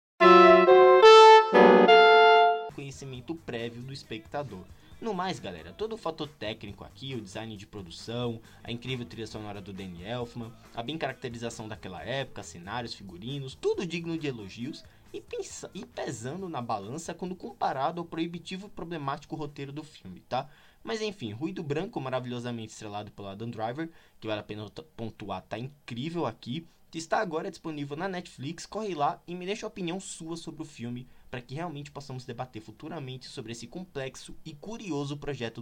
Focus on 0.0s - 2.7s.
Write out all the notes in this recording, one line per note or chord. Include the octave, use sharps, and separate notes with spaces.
F#3 F4 E5
F#4 C5
A4
F#3 G3 A#3 B3 D4 G#4
A4 F5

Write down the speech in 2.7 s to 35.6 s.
conhecimento prévio do espectador. No mais, galera, todo o fator técnico aqui, o design de produção, a incrível trilha sonora do Danny Elfman, a bem caracterização daquela época, cenários, figurinos, tudo digno de elogios e, pensa, e pesando na balança quando comparado ao proibitivo e problemático roteiro do filme, tá? Mas enfim, Ruído Branco, maravilhosamente estrelado pelo Adam Driver, que vale a pena pontuar, tá incrível aqui, que está agora disponível na Netflix. Corre lá e me deixa a opinião sua sobre o filme, para que realmente possamos debater futuramente sobre esse complexo e curioso projeto